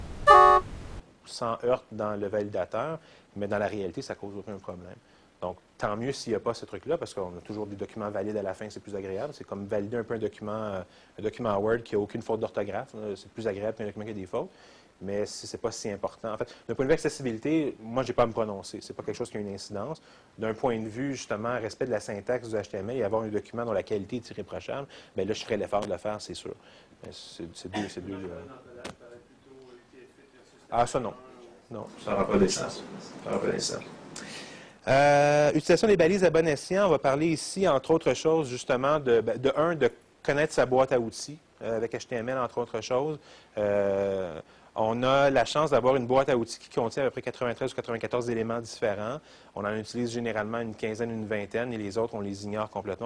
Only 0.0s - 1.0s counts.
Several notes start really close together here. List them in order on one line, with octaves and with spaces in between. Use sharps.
D5 G#4 F#4